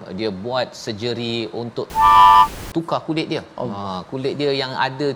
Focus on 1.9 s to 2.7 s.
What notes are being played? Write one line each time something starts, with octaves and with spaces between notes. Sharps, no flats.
A5 B5 D6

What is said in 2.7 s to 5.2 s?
tukar kulit dia. Oh. Uh, kulit dia yang ada